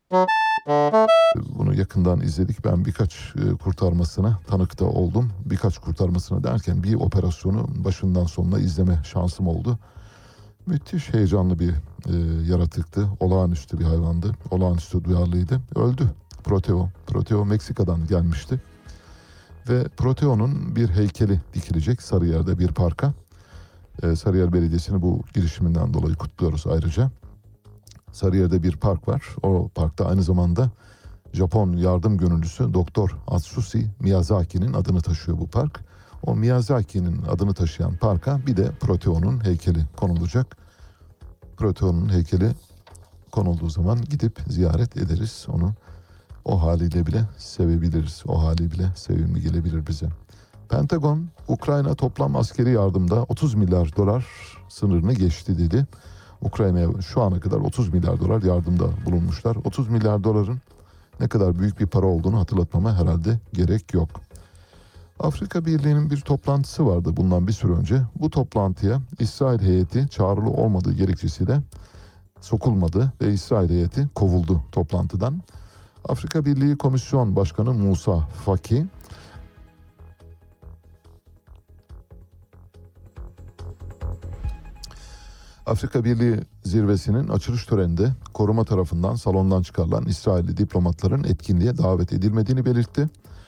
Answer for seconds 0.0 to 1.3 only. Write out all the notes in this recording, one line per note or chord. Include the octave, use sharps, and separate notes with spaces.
F#3
A5
D3
A3
E5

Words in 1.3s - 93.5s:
bunu yakından izledik. Ben birkaç e, kurtarmasına tanık da oldum. Birkaç kurtarmasına derken bir operasyonu başından sonuna izleme şansım oldu. Müthiş heyecanlı bir e, yaratıktı. Olağanüstü bir hayvandı. Olağanüstü duyarlıydı. Öldü. Proteo. Proteo Meksika'dan gelmişti. Ve Proteo'nun bir heykeli dikilecek Sarıyer'de bir parka. Ee, Sarıyer Belediyesi'ni bu girişiminden dolayı kutluyoruz ayrıca. Sarıyer'de bir park var. O parkta aynı zamanda Japon yardım gönüllüsü Doktor Atsushi Miyazaki'nin adını taşıyor bu park. O Miyazaki'nin adını taşıyan parka bir de Proteo'nun heykeli konulacak. Proteo'nun heykeli konulduğu zaman gidip ziyaret ederiz onu. O haliyle bile sevebiliriz. O hali bile sevimli gelebilir bize. Pentagon, Ukrayna toplam askeri yardımda 30 milyar dolar sınırını geçti dedi. Ukrayna'ya şu ana kadar 30 milyar dolar yardımda bulunmuşlar. 30 milyar doların ne kadar büyük bir para olduğunu hatırlatmama herhalde gerek yok. Afrika Birliği'nin bir toplantısı vardı bundan bir süre önce. Bu toplantıya İsrail heyeti çağrılı olmadığı gerekçesiyle sokulmadı ve İsrail heyeti kovuldu toplantıdan. Afrika Birliği Komisyon Başkanı Musa Faki Afrika Birliği zirvesinin açılış töreninde koruma tarafından salondan çıkarılan İsrailli diplomatların etkinliğe davet edilmediğini belirtti.